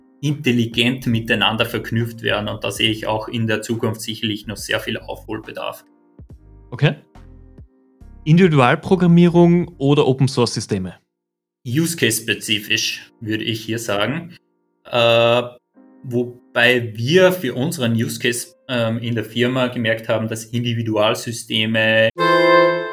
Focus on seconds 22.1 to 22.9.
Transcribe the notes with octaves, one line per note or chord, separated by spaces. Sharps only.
E3 E4 F4 A4 C5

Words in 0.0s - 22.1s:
intelligent miteinander verknüpft werden. Und da sehe ich auch in der Zukunft sicherlich noch sehr viel Aufholbedarf. Okay. Individualprogrammierung oder Open Source Systeme? Use Case spezifisch, würde ich hier sagen. Äh, wo weil wir für unseren Use Case ähm, in der Firma gemerkt haben, dass Individualsysteme